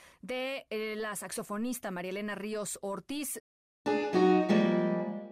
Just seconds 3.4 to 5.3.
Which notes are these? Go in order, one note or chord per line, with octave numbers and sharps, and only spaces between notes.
D4 G#4
F#3 D#4 F#4
F3 G3 G#3 A#3